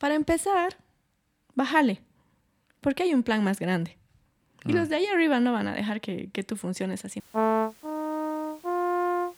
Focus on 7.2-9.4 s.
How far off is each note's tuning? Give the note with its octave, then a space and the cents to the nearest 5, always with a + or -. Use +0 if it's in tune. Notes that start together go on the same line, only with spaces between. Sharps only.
A3 +5
D#4 -10
F4 +20